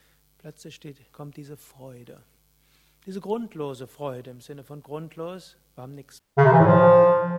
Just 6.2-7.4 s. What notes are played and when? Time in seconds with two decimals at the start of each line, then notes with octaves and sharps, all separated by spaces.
6.38 C#3
6.45 C3
6.52 E3
6.60 A2
6.67 F3